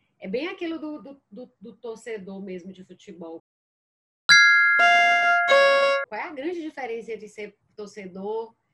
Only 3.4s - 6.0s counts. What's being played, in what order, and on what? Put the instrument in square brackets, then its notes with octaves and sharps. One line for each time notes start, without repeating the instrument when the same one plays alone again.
[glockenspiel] F6 G#6 C7
[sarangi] F5
C#5